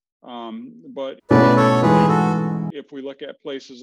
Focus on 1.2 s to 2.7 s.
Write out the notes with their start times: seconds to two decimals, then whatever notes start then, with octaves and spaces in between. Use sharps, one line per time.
1.30 B2 A3 C#4 E4 B4 D5
1.57 A4 C#5
1.82 G#2 E3 G#3 G#4 B4
2.08 F#4 A4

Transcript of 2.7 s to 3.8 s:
if we look at places